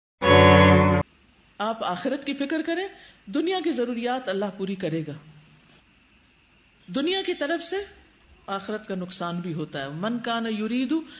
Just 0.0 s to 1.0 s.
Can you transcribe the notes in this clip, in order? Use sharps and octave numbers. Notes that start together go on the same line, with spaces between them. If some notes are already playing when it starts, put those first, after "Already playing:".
F#2 D3 F#3 B4 C#5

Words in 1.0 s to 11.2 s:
آپ آخرت کی فکر کریں، دنیا کی ضروریات اللہ پوری کرے گا۔ دنیا کی طرف سے آخرت کا نقصان بھی ہوتا ہے۔ من کا نہ یورید